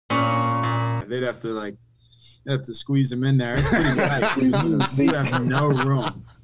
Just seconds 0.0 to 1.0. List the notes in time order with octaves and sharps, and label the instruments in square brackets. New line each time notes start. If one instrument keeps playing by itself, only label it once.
[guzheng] A#2 C#4
A#2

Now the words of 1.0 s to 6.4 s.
They'd have to like they'd have to squeeze him in there. It's pretty tight. you, you have no room.